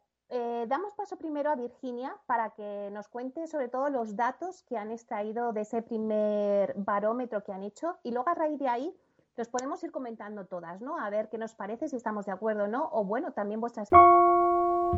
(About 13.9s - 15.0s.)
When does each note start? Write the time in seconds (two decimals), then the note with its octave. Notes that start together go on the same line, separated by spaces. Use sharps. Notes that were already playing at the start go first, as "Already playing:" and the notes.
13.92 F4 F5 C#6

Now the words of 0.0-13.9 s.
damos paso primero a Virginia para que nos cuente sobre todo los datos que han extraído de ese primer barómetro que han hecho y luego a raíz de ahí los podemos ir comentando todas, ¿no? A ver qué nos parece, si estamos de acuerdo o no, o bueno, también vuestras